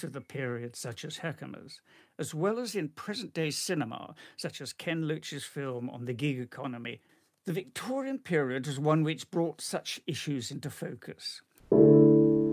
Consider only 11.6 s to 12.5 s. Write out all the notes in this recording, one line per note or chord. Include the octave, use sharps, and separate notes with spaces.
D3 A3 E4 A4